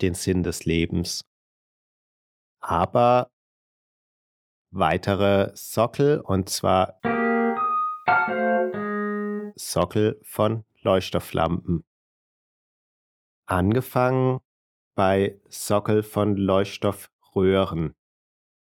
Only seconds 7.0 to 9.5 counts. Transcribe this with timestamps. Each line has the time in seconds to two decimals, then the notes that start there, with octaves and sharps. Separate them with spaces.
7.05 A#3 G4 G#4
7.57 D#6
8.08 F#5 A5 D6 F6
8.27 A3 F#4 C5 F5
8.74 G#3